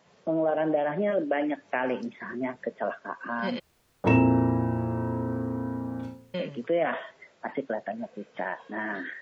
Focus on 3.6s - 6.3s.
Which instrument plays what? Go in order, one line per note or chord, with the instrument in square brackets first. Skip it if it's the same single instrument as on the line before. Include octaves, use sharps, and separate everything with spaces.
[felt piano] F2 A#2 E4 A#4 A#5 E7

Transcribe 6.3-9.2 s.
kayak gitu ya, pasti kelihatannya pucat. Nah